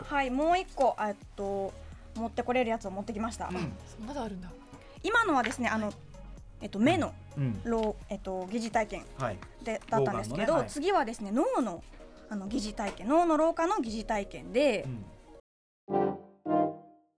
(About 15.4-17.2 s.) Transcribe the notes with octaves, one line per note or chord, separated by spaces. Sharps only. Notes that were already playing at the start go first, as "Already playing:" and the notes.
F2 D3 G3 F4 G4
G2 D#3 G3 D#4 F4